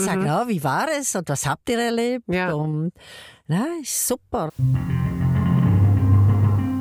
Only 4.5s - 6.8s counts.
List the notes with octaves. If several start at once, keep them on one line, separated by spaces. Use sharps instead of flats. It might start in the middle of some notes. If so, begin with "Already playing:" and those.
C3
F2
C3
F2
C3
F2 G#3
F3
C3
G3
C4
G2 C#4
G2
G2 C4
G2
G2 A#3
G2
C4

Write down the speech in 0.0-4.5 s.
sagen, ja, wie war es und was habt ihr erlebt? Ja. Und na, ist super.